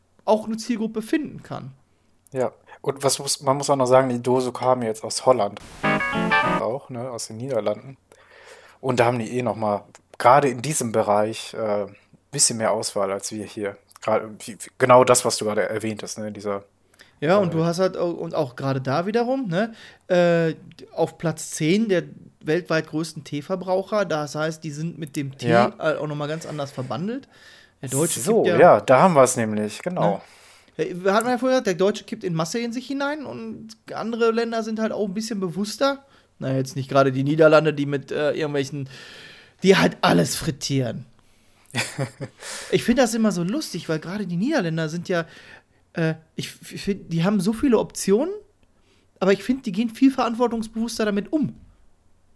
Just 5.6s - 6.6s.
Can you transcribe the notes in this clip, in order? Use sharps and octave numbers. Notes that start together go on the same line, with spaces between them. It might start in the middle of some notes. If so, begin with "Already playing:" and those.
D#3 G3 G#3 B3 C4 C#5
B3 C#5
F3 A3 C#4
A4 C5 D5 G5 A5
E3 F#3 A#3 B3 D4 D#4